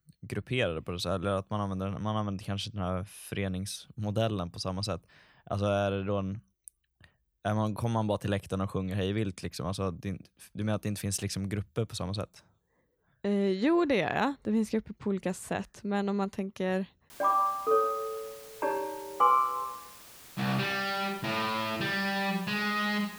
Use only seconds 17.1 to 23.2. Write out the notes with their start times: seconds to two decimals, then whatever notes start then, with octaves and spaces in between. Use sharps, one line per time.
17.20 D5 G5 B5 D6
17.67 A4 C#5
18.62 D#4 G4 C#5 D5 A5 A#5
19.20 B4 G#5 C6 D6 E6
20.37 C2
20.59 G3
21.23 A2
21.81 G3
22.47 G#3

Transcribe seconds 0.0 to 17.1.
grupperade på det sättet, eller att man använder, man använder kanske den här föreningsmodellen på samma sätt. Alltså är det då en, är man, kommer man bara till läktaren och sjunger hej vilt liksom? Alltså, du menar att det inte finns liksom grupper på samma sätt? Eh, jo det gör jag, det finns grupper på olika sätt, men om man tänker,